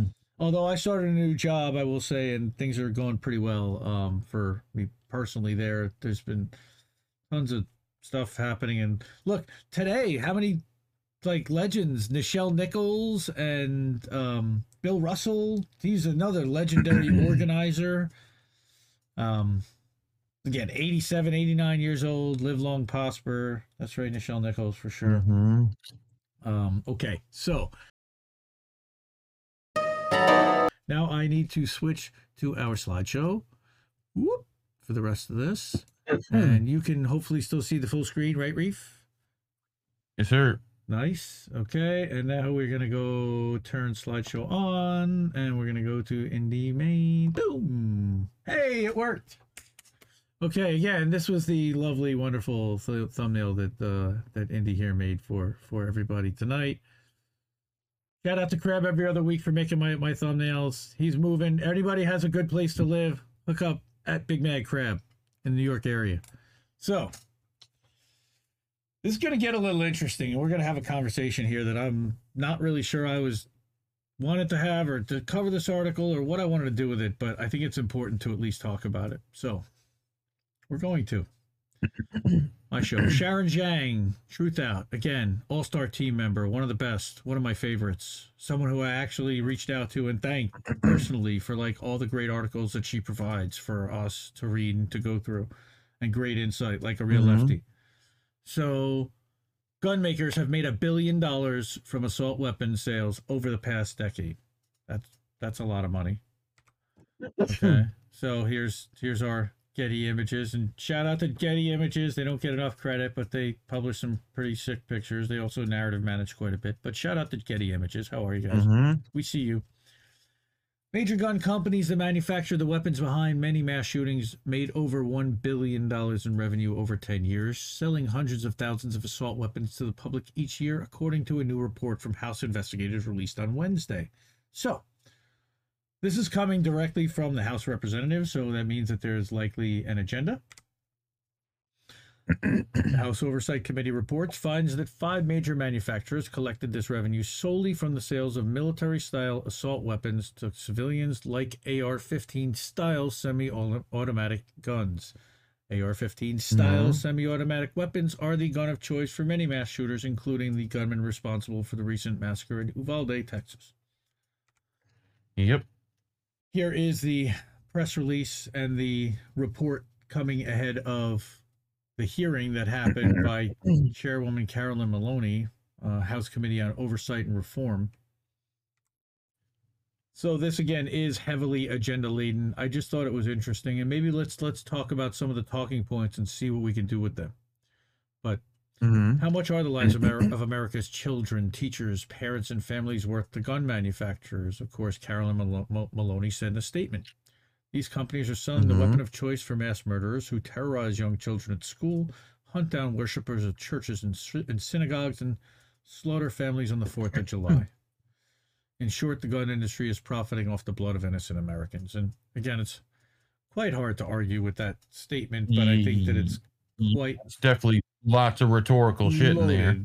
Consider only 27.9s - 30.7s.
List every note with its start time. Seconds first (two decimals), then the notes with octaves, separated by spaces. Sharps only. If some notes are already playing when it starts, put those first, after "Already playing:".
29.76 D#5
30.11 F#3 A4 A#5 B5
30.27 B3 D#4 E4 C5 D5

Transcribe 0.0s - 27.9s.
Although I started a new job, I will say, and things are going pretty well um, for me personally. There, there's been tons of stuff happening, and look today, how many like legends? Nichelle Nichols and um, Bill Russell. He's another legendary organizer. Um, again, 87, 89 years old. Live long, prosper. That's right, Nichelle Nichols for sure. Mhm. Um, okay, so